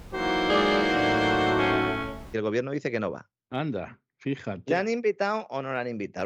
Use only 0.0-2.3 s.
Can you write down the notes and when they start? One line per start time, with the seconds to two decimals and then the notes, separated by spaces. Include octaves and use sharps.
0.14 E3 F#3 A#3 D#4 F#4 C5
0.50 G#3 E4 G#4 D5
0.94 A2 A3 D4
1.59 C#4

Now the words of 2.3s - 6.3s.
el gobierno dice que no va. Anda, fíjate. ¿Le han invitado o no le han invitado?